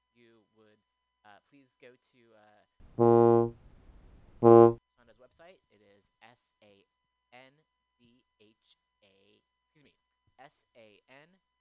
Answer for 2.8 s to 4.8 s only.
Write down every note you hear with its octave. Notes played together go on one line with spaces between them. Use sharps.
A#2
A#2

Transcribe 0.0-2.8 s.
you would uh, please go to uh,